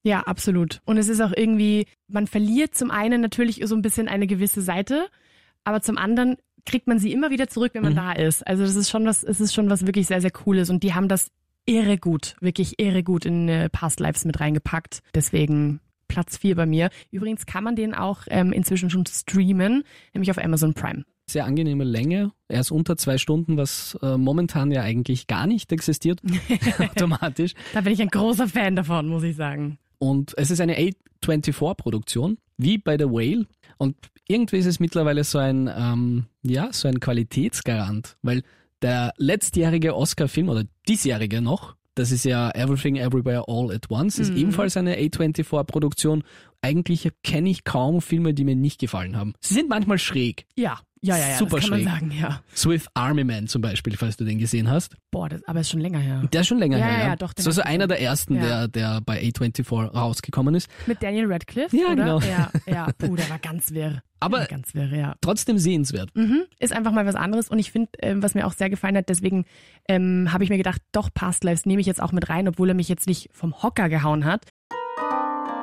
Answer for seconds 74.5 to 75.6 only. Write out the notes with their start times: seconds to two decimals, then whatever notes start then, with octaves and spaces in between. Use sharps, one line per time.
74.71 A#4 B4
74.97 D4 B4 D#5
75.11 C4 D4
75.45 A#3 D5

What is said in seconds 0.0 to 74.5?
Ja, absolut. Und es ist auch irgendwie, man verliert zum einen natürlich so ein bisschen eine gewisse Seite, aber zum anderen kriegt man sie immer wieder zurück, wenn man mhm. da ist. Also das ist schon was, es ist schon was wirklich sehr, sehr Cooles und die haben das irre gut, wirklich irre gut in äh, Past Lives mit reingepackt. Deswegen Platz 4 bei mir. Übrigens kann man den auch ähm, inzwischen schon streamen, nämlich auf Amazon Prime. Sehr angenehme Länge. Er ist unter zwei Stunden, was äh, momentan ja eigentlich gar nicht existiert, automatisch. Da bin ich ein großer Fan davon, muss ich sagen. Und es ist eine A24-Produktion, wie bei The Whale. Und irgendwie ist es mittlerweile so ein, ähm, ja, so ein Qualitätsgarant, weil der letztjährige Oscar-Film oder diesjährige noch, das ist ja Everything Everywhere All at Once, ist mhm. ebenfalls eine A24-Produktion. Eigentlich kenne ich kaum Filme, die mir nicht gefallen haben. Sie sind manchmal schräg. Ja, ja, ja, ja Super das kann schräg. man sagen, ja. Swift Army Man zum Beispiel, falls du den gesehen hast. Boah, das, aber ist schon länger her. Der ist schon länger ja, her, ja. ja doch, das war so einer der ersten, ja. der, der bei A24 rausgekommen ist. Mit Daniel Radcliffe, ja, oder? Genau. Ja, ja, puh, der war ganz wirr. Aber ganz wirr, ja. trotzdem sehenswert. Mhm, ist einfach mal was anderes und ich finde, ähm, was mir auch sehr gefallen hat, deswegen ähm, habe ich mir gedacht, doch Past Lives nehme ich jetzt auch mit rein, obwohl er mich jetzt nicht vom Hocker gehauen hat.